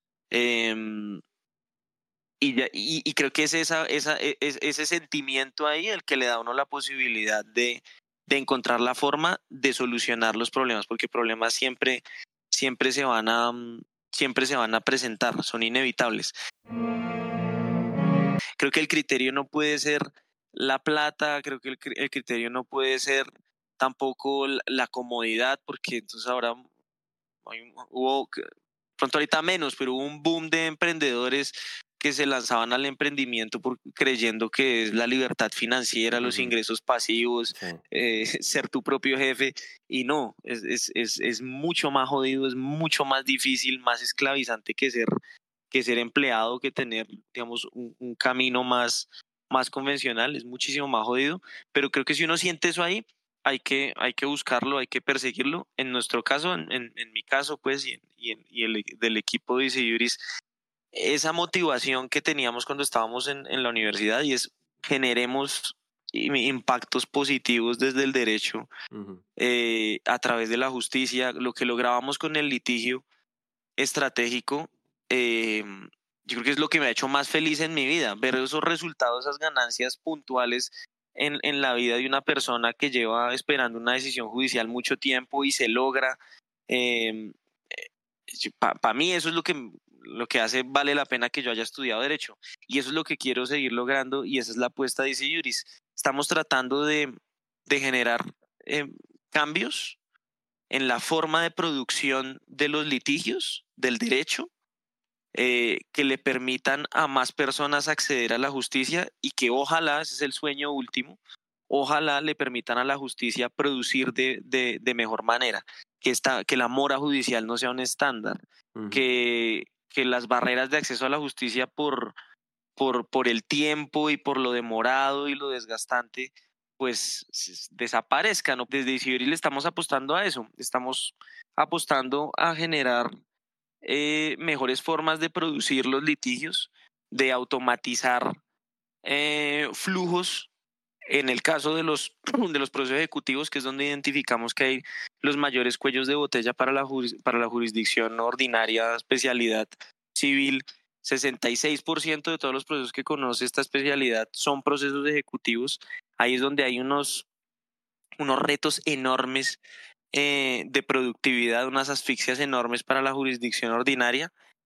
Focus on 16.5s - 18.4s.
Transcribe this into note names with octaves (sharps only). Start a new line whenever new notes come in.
A2 F3 A3 A#3
A#2 F3 A3
C#3 E3 G3 A#3 C#4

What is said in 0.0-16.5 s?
Em, y, creo que e, es, ese sentimiento ahí el que le da a uno la posibilidad de, encontrar la forma de solucionar los problemas, porque problemas siempre, siempre se van a siempre se van a presentar, son inevitables.